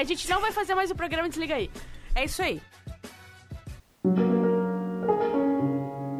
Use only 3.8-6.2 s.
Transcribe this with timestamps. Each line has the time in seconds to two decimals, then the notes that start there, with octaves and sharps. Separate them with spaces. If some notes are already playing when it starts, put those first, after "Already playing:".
4.04 F#3
4.18 A#3
4.30 A#3
4.43 A#4
5.03 A#4
5.08 G#4
5.20 A#4
5.34 C#4
5.60 C#3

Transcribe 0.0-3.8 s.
gente não vai fazer mais o programa, desliga aí. É isso aí.